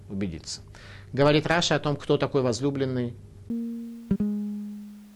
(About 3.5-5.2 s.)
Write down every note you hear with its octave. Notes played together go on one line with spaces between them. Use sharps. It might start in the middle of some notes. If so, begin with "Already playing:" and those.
Already playing: A#3
G3
G#3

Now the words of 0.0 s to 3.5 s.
убедиться. Говорит Раша о том, кто такой возлюбленный